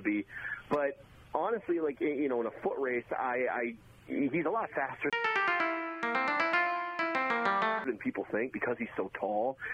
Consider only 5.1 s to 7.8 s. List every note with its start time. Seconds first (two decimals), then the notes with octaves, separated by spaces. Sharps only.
5.13 A#4
5.24 A4
5.36 G4
5.48 F4
5.60 E4
6.03 A#3
6.15 C4
6.28 D4
6.40 E4
6.53 F4
6.99 E4
7.15 C4
7.30 A#3
7.45 G3
7.62 A3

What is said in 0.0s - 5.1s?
be, but honestly, like, you know, in a foot race, I, I he's a lot faster